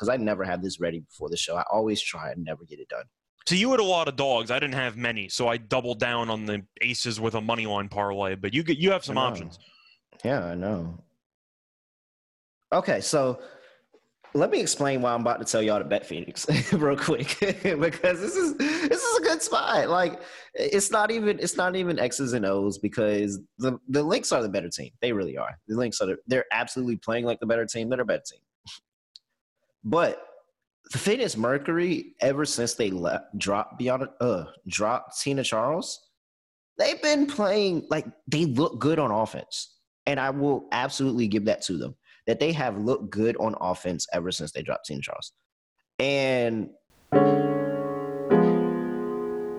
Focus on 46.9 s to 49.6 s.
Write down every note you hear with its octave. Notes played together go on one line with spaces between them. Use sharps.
D3 G#3 C#4
F3 G#3 B3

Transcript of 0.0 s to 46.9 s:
because I never have this ready before the show. I always try and never get it done. So you had a lot of dogs. I didn't have many, so I doubled down on the aces with a money line parlay. But you get you have some options. Yeah, I know. Okay, so let me explain why I'm about to tell y'all to bet Phoenix real quick because this is this is a good spot. Like it's not even it's not even X's and O's because the the Lynx are the better team. They really are. The Lynx are the, they're absolutely playing like the better team. They're a better team. But the Phoenix Mercury, ever since they dropped beyond, uh, dropped Tina Charles, they've been playing like they look good on offense, and I will absolutely give that to them that they have looked good on offense ever since they dropped Tina Charles. And